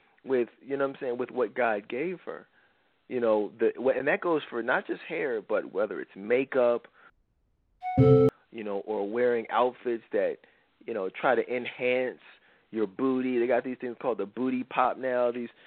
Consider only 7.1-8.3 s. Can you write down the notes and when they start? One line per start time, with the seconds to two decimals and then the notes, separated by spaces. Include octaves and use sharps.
7.82 F#5
7.98 C3 C4 A4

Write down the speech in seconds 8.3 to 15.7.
you know or wearing outfits that you know try to enhance your booty. They got these things called the booty pop now these